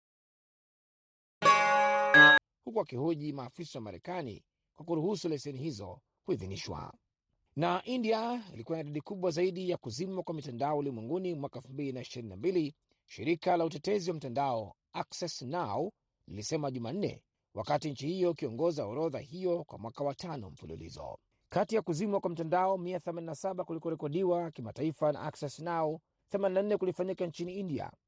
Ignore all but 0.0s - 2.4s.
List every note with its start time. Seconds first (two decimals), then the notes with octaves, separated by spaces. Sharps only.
1.42 G#3 C#5
2.14 D3 G#6